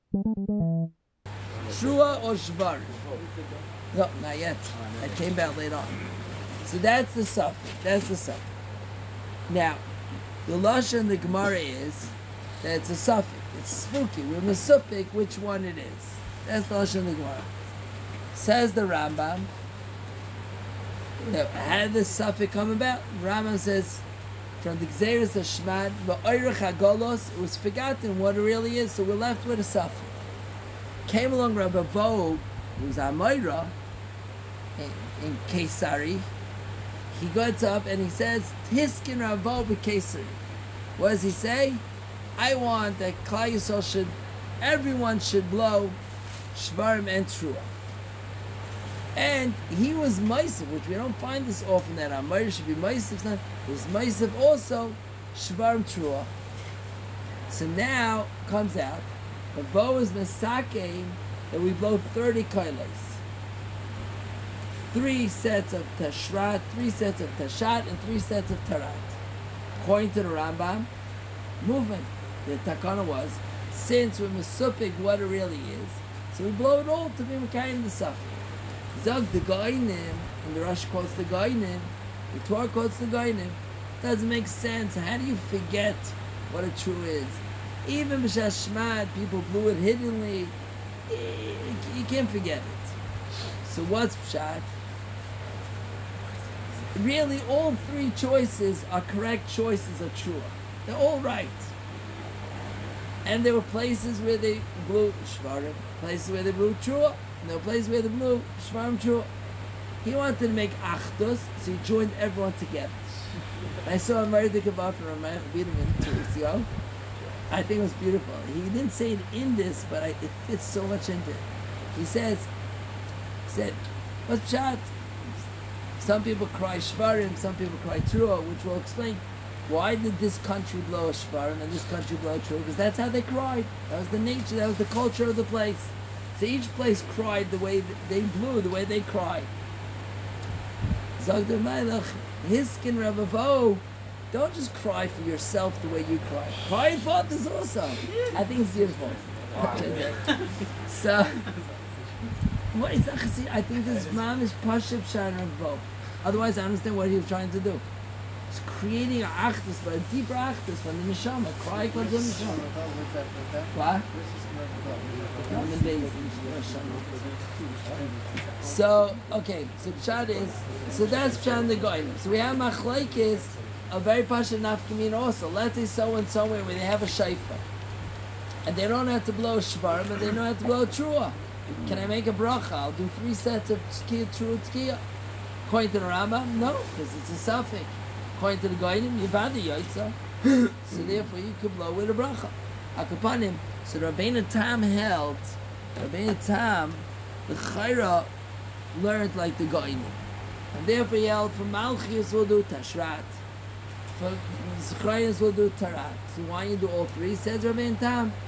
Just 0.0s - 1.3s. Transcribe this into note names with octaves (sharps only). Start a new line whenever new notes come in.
G3
A3
G3
G#3
E3